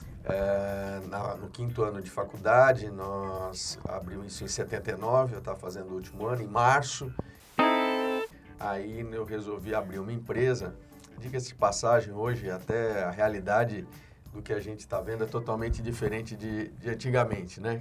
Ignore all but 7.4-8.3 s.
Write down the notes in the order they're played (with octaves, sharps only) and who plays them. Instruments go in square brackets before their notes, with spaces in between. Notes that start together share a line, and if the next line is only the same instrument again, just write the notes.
[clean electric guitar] C4 [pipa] D#4 E4 [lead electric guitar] A4